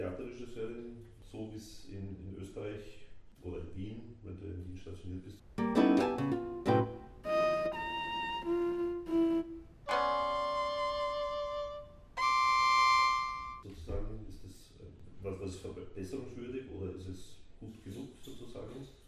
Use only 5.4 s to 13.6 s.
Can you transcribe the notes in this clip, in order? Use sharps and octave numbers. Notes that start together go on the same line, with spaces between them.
G3 A#3
G3 B3 C#4 D#4 E4 A4
G4 E5 F5 G#5 A5
C#3
F4
F#2 A2 C3 E4 B4 G5
D#5
A#5
F4
E4
G#3 B3 C#4 D5 C6
C6 D6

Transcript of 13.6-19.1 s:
sozusagen, ist das äh, was, was verbesserungswürdig oder ist es gut genug sozusagen?